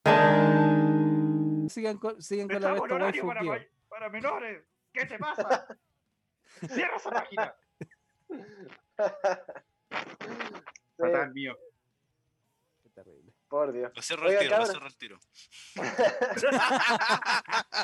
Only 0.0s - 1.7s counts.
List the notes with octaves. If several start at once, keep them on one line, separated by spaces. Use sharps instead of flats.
D#3 G#3 D4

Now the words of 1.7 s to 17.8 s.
sigan con, sigan con la Estamos en Besto horario para, para menores. ¿Qué te pasa? Cierra esa página. Fatal mío. Qué terrible. por Dios. Lo cierro el tiro, lo cierro el tiro.